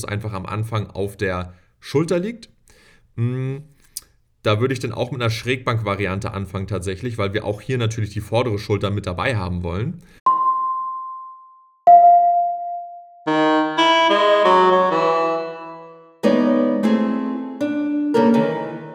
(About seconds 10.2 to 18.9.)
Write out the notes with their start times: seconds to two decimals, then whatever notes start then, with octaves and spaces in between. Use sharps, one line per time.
10.26 C6
11.87 F5
13.27 D#3
13.78 E4
14.10 G#3
14.45 F#3
14.72 F#3
14.91 E3
16.23 E3 G#3 B3 D#4 C#5 D5
16.83 A3 C4 E4 G#4
17.61 D4
18.14 C#3 G3 A#3 A4 A#4
18.34 D#3 E3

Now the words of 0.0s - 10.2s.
einfach am Anfang auf der Schulter liegt. Mm, da würde ich dann auch mit einer Schrägbank-Variante anfangen tatsächlich, weil wir auch hier natürlich die vordere Schulter mit dabei haben wollen